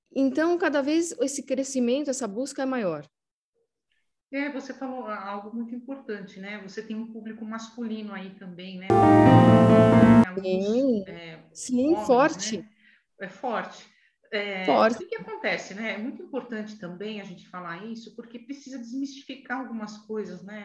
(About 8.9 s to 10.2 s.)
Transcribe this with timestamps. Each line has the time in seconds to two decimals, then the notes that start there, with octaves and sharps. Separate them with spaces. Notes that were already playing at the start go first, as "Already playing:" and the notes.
Already playing: A2 G3 F4 G4 A4
9.02 D#4
9.25 A#2 F3 C4
9.48 A3
9.69 A3
9.92 A#3
10.02 A3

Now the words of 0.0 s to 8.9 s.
então, cada vez esse crescimento, essa busca é maior. É, você falou algo muito importante, né? Você tem um público masculino aí também, né?